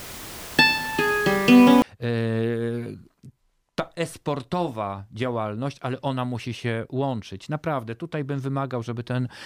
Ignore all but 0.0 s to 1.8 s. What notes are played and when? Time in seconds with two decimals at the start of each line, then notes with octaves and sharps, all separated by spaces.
0.59 A5
0.99 G#4
1.26 G3
1.48 B3
1.67 C#4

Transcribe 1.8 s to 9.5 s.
yy, ta esportowa działalność, ale ona musi się łączyć. Naprawdę, tutaj bym wymagał, żeby ten,